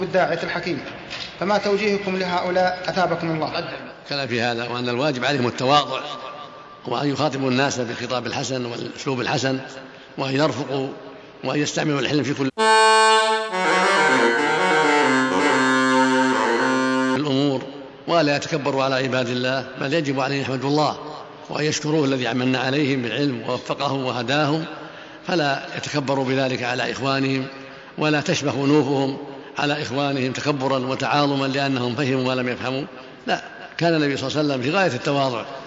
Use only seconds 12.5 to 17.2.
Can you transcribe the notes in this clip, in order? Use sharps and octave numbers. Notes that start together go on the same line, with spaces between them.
A3
F#3
D#3
F#3
G3
D#3
C3
A#2
D3
D#3
F#3
D#3
D3
C3
F#2
D3
C3
A2
A#2
C3